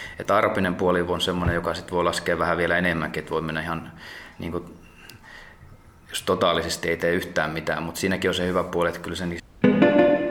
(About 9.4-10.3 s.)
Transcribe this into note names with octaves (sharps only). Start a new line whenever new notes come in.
G#3 B3
D4 F4
D4 F4